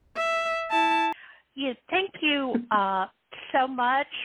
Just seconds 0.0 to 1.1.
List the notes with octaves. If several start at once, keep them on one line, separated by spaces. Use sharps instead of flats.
E5
E4 A5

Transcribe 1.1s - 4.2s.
Yeah, thank you uh, so much